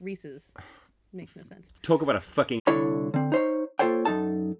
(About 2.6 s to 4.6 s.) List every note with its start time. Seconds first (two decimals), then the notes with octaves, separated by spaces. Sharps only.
2.67 C2 D3 E4 A4 C#5 B5
3.14 D3 C4
3.32 D#4 C5 C#5
3.79 A#3 F4 A4 C5 C#5 G5
4.05 F#2 C#3 D#4 A4 A5